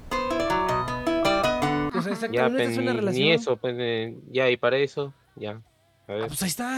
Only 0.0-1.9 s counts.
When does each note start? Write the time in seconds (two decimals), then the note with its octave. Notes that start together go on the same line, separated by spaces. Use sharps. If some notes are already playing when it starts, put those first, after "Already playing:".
0.11 B3 C5
0.30 E4
0.40 D5
0.50 F#3
0.68 B2 D#5
0.88 B3
1.07 E4
1.25 G3 D5
1.43 B3 D#5
1.62 D3 F#5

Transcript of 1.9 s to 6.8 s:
Pues. Ya, no una ni, relación. ni eso, pues, eh, ya, y para eso, ya. A Ah, pues ahí está.